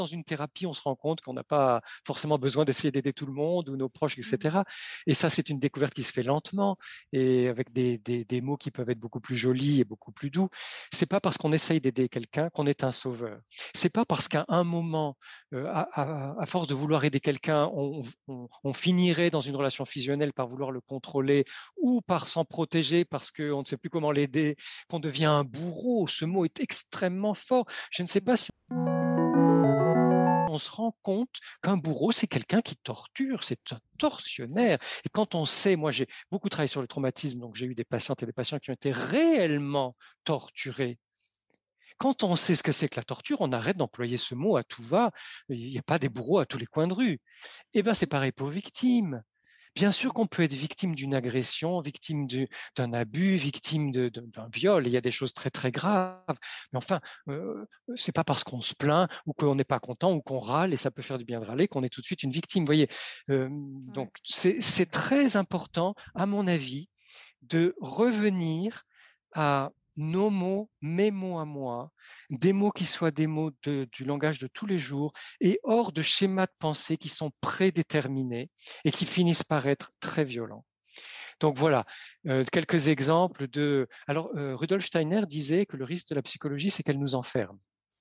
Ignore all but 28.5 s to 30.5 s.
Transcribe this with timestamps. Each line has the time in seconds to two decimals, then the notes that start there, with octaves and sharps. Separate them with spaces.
28.71 E3 B3
28.87 C#5
29.02 B3
29.18 E4
29.33 E3 C#4
29.48 A4
29.64 C#3 E5
29.75 C#3
29.80 E3 F#4
29.95 E3 B3
30.11 C#5
30.27 A5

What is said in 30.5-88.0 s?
on se rend compte qu'un bourreau, c'est quelqu'un qui torture, c'est un tortionnaire. Et quand on sait, moi j'ai beaucoup travaillé sur le traumatisme, donc j'ai eu des patientes et des patients qui ont été réellement torturés quand on sait ce que c'est que la torture, on arrête d'employer ce mot à tout va. Il n'y a pas des bourreaux à tous les coins de rue. Eh ben, c'est pareil pour victime. Bien sûr qu'on peut être victime d'une agression, victime d'un abus, victime d'un viol. Il y a des choses très très graves. Mais enfin, euh, c'est pas parce qu'on se plaint ou qu'on n'est pas content ou qu'on râle et ça peut faire du bien de râler qu'on est tout de suite une victime. Vous voyez. Euh, donc c'est très important, à mon avis, de revenir à nos mots, mes mots à moi, des mots qui soient des mots du langage de tous les jours et hors de schémas de pensée qui sont prédéterminés et qui finissent par être très violents. Donc voilà, euh, quelques exemples de. Alors euh, Rudolf Steiner disait que le risque de la psychologie, c'est qu'elle nous enferme.